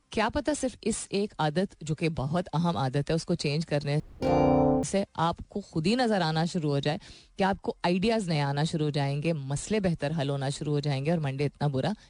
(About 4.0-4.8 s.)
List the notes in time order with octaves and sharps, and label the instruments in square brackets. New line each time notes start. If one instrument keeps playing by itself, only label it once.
[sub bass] C2 [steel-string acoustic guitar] F2 G#2 A#4 [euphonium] D3 [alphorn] C4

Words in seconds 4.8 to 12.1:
से आपको खुद ही नज़र आना शुरू हो जाए, कि आपको आइडियाज़ नए आना शुरू हो जाएँगे, मसले बेहतर हल होना शुरू हो जाएँगे और मंडे इतना बुरा